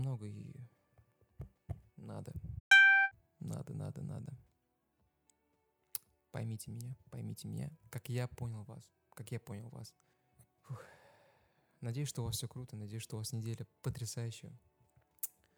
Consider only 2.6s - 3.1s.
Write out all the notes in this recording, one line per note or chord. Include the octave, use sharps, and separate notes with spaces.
G5